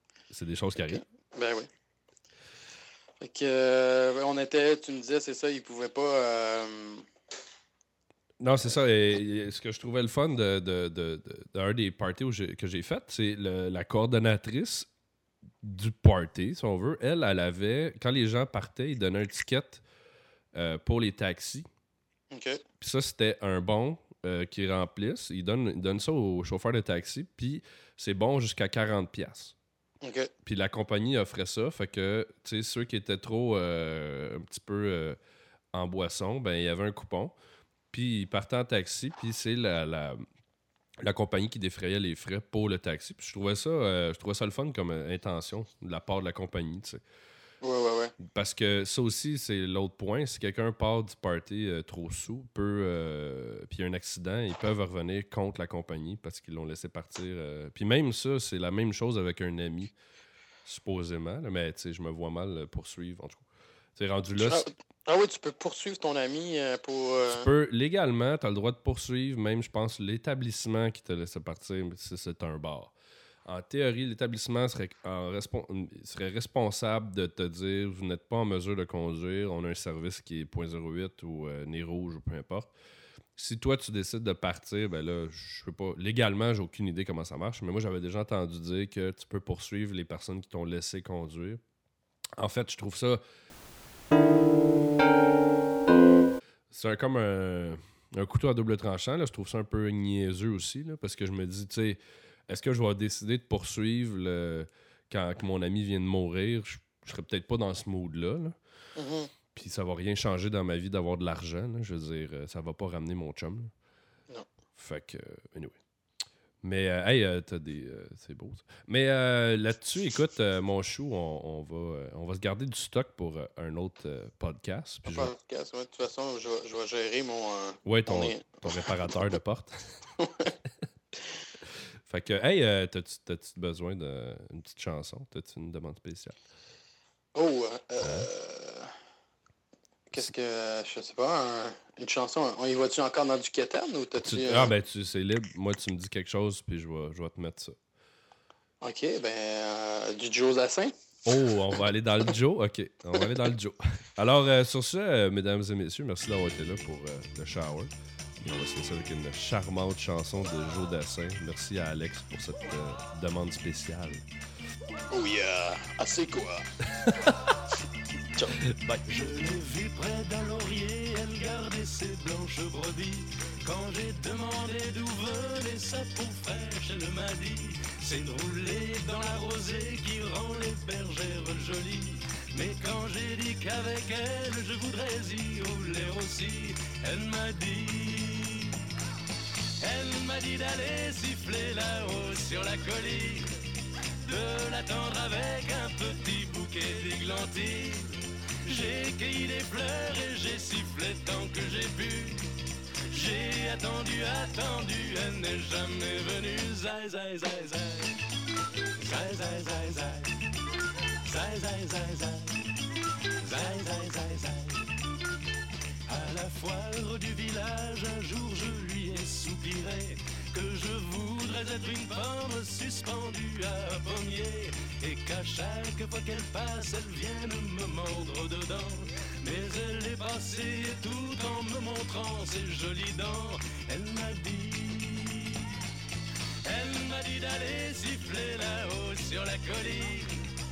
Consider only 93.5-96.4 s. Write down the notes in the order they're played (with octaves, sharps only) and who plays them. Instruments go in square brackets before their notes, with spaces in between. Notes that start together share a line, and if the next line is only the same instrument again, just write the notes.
[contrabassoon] D3 [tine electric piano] D#3 E4
[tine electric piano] C#4 A#4 G5
[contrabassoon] F2 [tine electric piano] B4 C5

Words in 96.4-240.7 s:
C'est un- comme un, un couteau à double tranchant. Là. Je trouve ça un peu niaiseux aussi, là, parce que je me dis, tu sais, est-ce que je vais décider de poursuivre le, quand que mon ami vient de mourir? Je, je serais peut-être pas dans ce mood-là. là. mhm. Puis ça va rien changer dans ma vie d'avoir de l'argent. Je veux dire, euh, ça va pas ramener mon chum. là. Non. Fait que, euh, anyway. Mais, euh, hey, euh, t'as des. euh, c'est beau, ça. Mais euh, là-dessus, écoute, euh, mon chou, on, on va, euh, on va se garder du stock pour euh, un autre euh, podcast. Puis je vais- podcast, ouais. De toute façon, je vais, je vais gérer mon. euh, Ouais, ton, On est- ton réparateur de porte. fait que, hey, euh, t'as-tu t'as-tu besoin d'une petite chanson? T'as-tu une demande spéciale? Oh, euh, qu'est-ce que. Je sais pas, un- une chanson. On y va-tu encore dans du Kétan ou t'as-tu. Tu- euh, Ah, ben, tu, c'est libre. Moi, tu me dis quelque chose, puis je vais, je vais te mettre ça. Ok, ben. euh, du Joe Zassin. Oh, on va aller dans le Joe? OK, on va aller dans le Joe. Alors, euh, sur ce, euh, mesdames et messieurs, merci d'avoir été là pour le shower. Et on va se laisser avec une charmante chanson de Joe Dassin. Merci à Alex pour cette demande spéciale. Oh yeah! Ah, c'est Je l'ai vue près d'un laurier, elle gardait ses blanches brebis. Quand j'ai demandé d'où venait sa peau fraîche, elle m'a dit C'est de rouler dans la rosée qui rend les bergères jolies. Mais quand j'ai dit qu'avec elle je voudrais y rouler aussi, elle m'a dit Elle m'a dit d'aller siffler là-haut sur la colline de l'attendre avec un petit bouquet d'églantines. J'ai cueilli des fleurs et j'ai sifflé tant que j'ai pu. J'ai attendu, attendu, elle n'est jamais venue. Zai, zai, zai, zai. Zai, zai, zai, zai. Zai, zai, zai, zai. Zai, zai, zai, zai. À la foire du village, un jour je lui ai soupiré que je voudrais être une pomme suspendue à un pommier et qu'à chaque fois qu'elle passe, elle vienne me mordre dedans. Mais elle est passée tout en me montrant ses jolies dents, elle m'a dit, elle m'a dit d'aller siffler là-haut sur la colline,